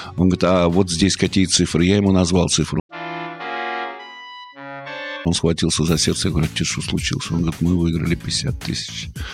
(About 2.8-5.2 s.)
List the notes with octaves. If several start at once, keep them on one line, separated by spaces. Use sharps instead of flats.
E3 D4 F4
A#3 C#4 F4 F#4 G#4
B5
C#3
D4 C5 C#5 A5 C#6